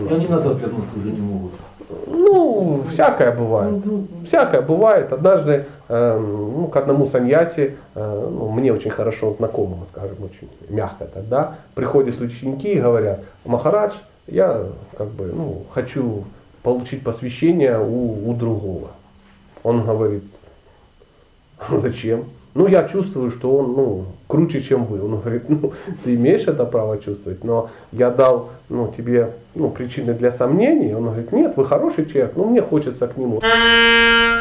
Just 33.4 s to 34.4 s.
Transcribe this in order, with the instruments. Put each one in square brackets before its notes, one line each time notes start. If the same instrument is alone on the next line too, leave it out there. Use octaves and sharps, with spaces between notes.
[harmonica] A#3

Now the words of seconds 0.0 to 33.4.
И они назад вернуться уже не могут. Ну, всякое бывает. Всякое бывает. Однажды э, ну, к одному саньяси, э, ну, мне очень хорошо знакомому, скажем, очень мягко тогда, приходят ученики и говорят, Махарадж, я как бы ну, хочу получить посвящение у, у другого. Он говорит, зачем? Ну, я чувствую, что он ну, круче, чем вы. Он говорит, ну, ты имеешь это право чувствовать, но я дал ну, тебе ну, причины для сомнений. Он говорит, нет, вы хороший человек, но мне хочется к нему.